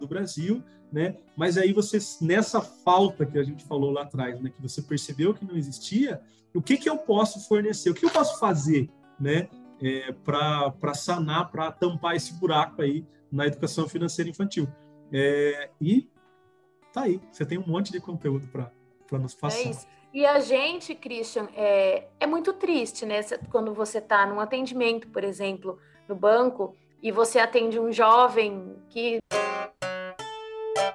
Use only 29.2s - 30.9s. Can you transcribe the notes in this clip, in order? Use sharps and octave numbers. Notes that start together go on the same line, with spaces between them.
F#3 G#3 C4 G4
F#3
A4
G3 D5 E5 G5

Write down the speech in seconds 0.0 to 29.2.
do Brasil, né? Mas aí você, nessa falta que a gente falou lá atrás, né? Que você percebeu que não existia, o que que eu posso fornecer? O que eu posso fazer, né? É, para sanar, para tampar esse buraco aí na educação financeira infantil. É, e tá aí, você tem um monte de conteúdo para nos é passar. É isso. E a gente, Christian, é, é muito triste, né? Quando você está num atendimento, por exemplo, no banco, e você atende um jovem que